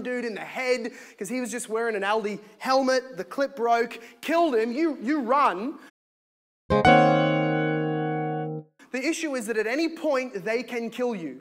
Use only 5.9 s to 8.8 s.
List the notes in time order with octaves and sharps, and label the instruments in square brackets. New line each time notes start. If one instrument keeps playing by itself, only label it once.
[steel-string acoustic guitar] C#3 G#3 C5
[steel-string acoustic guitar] D#3 A#3 C4 [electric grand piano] C#5 F#5